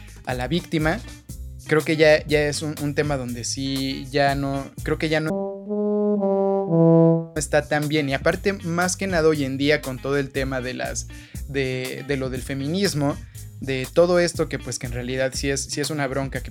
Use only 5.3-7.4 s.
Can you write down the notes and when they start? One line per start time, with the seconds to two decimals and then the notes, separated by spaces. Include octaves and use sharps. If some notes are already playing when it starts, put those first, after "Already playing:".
Already playing: G3
5.68 G#3
6.17 G3
6.69 E3